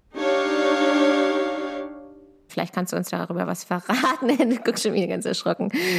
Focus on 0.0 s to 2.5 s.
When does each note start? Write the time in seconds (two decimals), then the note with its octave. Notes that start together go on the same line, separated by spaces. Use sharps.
0.15 D4 D#4 G4 C#5 F5